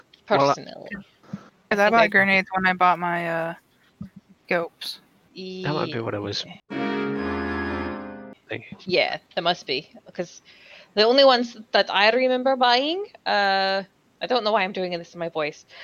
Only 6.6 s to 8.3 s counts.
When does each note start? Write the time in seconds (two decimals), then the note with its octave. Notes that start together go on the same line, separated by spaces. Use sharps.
6.70 G#2 C#3 G#3 A#3 C#4 E4 F#4 A#4
7.16 E2 C3 D4 F4 G#6
7.64 C3 D4